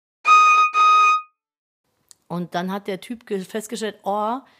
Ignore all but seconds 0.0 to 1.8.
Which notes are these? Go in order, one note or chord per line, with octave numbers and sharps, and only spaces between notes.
D#6
D#6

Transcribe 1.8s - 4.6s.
Und dann hat der Typ ge- festgestellt, oh,